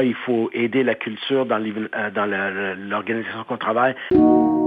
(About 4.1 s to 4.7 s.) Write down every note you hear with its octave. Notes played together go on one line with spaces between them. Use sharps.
A#3 D#4 F#4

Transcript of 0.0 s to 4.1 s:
il faut aider la culture dans euh, l'organisation qu'on travaille